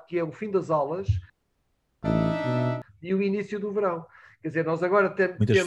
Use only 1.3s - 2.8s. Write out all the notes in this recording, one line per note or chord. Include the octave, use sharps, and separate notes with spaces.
A1 D4 D#4 E5
B2